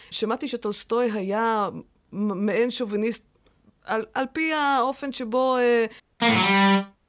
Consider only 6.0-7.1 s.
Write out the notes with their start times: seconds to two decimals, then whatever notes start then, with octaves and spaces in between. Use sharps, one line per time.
6.22 A#3
6.29 A2
6.35 F#3
6.42 G3